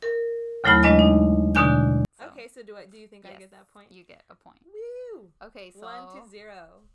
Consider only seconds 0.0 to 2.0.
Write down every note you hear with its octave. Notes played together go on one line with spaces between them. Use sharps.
A#4
D#2 C#3 F#3 A3 E4 B5
G#3 D4 D#5 G#5
D#4
B2 D3 D4 G#5 G6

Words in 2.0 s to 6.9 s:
So Okay, so do I do you think I get that point? You get a point. Woo! Okay, so 1 to 0.